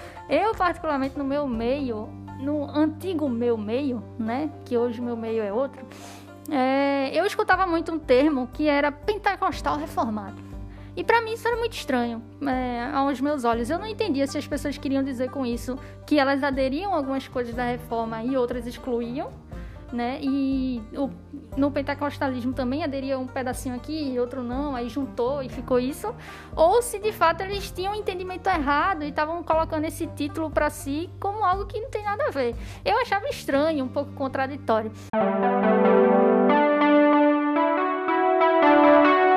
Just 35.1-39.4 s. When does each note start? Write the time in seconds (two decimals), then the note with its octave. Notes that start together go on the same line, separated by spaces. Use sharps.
35.13 A3
35.21 G3
35.43 B3
35.63 A3
35.85 G3
36.49 D4
36.81 D4
37.13 D4
37.56 E4
37.77 F#4
38.08 E4
38.41 E4
38.62 D4
38.83 E4
39.04 F#4